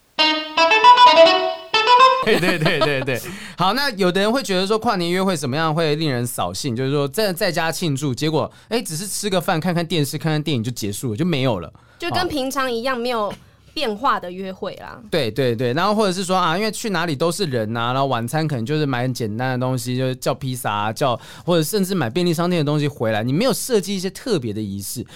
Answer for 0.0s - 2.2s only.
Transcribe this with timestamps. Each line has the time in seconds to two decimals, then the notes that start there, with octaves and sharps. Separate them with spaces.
0.19 D#4
0.58 E4
0.71 A4
0.84 B4
0.97 B4
1.06 D#4
1.16 E4
1.26 F#4
1.74 A4
1.87 B4
2.00 C5